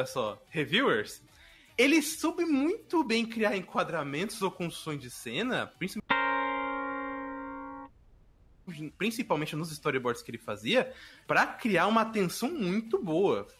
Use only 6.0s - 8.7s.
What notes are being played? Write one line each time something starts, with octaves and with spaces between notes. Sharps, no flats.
C#4 A#4 C5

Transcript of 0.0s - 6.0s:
só, Reviewers, ele soube muito bem criar enquadramentos ou construções de cena,